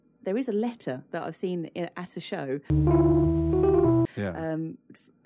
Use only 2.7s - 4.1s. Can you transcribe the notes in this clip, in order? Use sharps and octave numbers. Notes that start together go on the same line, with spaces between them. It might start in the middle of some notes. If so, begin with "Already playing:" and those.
Already playing: D2 D3 D#4
F4
E4
D#2 D#3
F#4
G4
F4
B2 E4